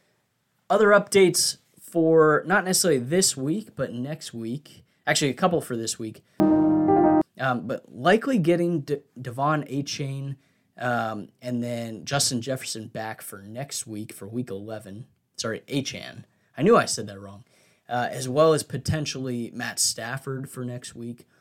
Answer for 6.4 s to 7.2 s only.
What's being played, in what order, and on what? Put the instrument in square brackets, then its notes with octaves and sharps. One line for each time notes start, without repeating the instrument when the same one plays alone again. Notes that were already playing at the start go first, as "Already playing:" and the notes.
Already playing: [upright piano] G#2 D#3 G3 D#4 F4
D#4
G4
F4
D#4